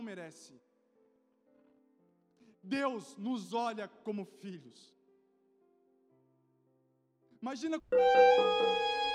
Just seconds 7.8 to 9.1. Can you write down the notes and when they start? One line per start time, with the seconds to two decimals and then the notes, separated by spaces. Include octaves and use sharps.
7.92 B4
7.99 G5
8.15 B4
8.30 G#5
8.38 A4
8.60 A#4